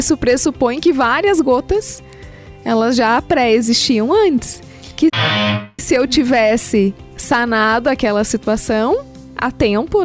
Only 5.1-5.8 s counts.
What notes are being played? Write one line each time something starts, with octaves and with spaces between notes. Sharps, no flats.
A2
D#3
G#2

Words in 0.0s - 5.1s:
isso pressupõe que várias gotas elas já pré-existiam antes. Que